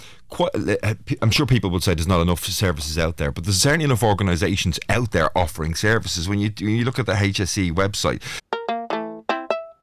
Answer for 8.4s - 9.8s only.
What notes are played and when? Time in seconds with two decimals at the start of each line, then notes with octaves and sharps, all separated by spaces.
8.53 A#4
8.68 A#3
8.90 E3 A3
9.29 C4 E4
9.50 E5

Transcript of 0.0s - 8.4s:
quite. uh, I'm sure people would say there's not enough services out there, but there's certainly enough organisations out there offering services. When you when you look at the HSE website,